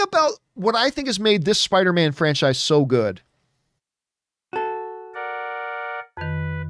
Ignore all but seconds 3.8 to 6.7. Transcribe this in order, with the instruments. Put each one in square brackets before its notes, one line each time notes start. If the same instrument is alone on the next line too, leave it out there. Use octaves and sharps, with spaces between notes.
[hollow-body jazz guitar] F#4 A4
[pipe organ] A#4 D5 F#5
[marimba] F2 D#3 [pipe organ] B4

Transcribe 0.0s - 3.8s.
about what I think has made this Spider Man franchise so good